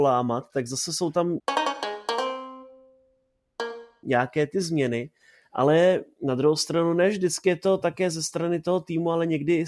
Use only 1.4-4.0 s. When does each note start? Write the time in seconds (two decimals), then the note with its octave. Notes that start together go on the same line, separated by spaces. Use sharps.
1.48 C#4
1.57 D#4
1.66 C#4
1.83 G#3
2.09 A#3
2.18 C4
3.60 A#3